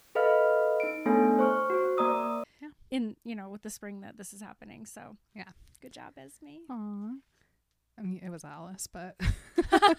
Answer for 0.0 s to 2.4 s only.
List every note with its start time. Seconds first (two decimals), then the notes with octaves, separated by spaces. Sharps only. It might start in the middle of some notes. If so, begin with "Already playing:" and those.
0.15 A4 B4 D#5 F5 B5 F6
0.80 D#4 D7
1.06 A3 B3 D4 A4 C#5 G#5
1.39 C5 C#6 F6
1.70 F#4 C5
1.97 A#3 D5 A#5 D#6 E6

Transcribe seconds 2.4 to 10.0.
Yeah. In you know with the spring that this is happening. So Yeah. good job, Esme. Aw. I mean, it was Alice, but